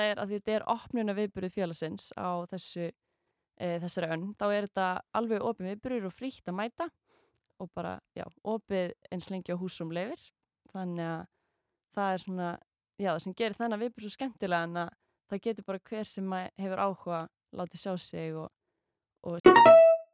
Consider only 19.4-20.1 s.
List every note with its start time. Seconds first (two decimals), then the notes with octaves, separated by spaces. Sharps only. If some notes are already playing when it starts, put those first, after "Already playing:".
19.46 F#4
19.56 A#5
19.66 E5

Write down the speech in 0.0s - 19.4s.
er að þetta er opnuna viðburðið félagsins á þessu e, þessari önn, þá er þetta alveg opið viðburður og frítt að mæta og bara, já, opið eins lengi á húsum leifir þannig að það er svona já, það sem gerir þennan viðburð svo skemmtilega en að það getur bara hver sem hefur áhuga látið sjá sig og, og